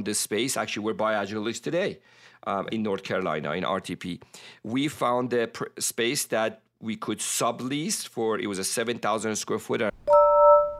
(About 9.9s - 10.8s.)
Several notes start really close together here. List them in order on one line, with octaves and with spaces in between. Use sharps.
D5 A#5 E6